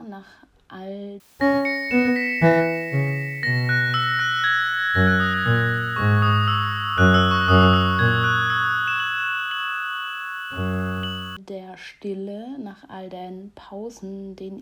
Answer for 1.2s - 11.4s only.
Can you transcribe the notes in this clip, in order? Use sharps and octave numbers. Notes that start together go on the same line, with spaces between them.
C#4 A#6
C#7
B3 E7
B6
E3
C#3
B2 A#6
F#6
E6
F#6
G#6
F#2 A#6
F#6
D#6
F#6
A#2 E6
G#2 C#6
D#6
E6
F#2 F#6
E6
C#6
F#2 D#6
E6
A#2 G#6
F#6
E6
E7
F#7
F#7
F#2
F#7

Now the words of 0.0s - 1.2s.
nach all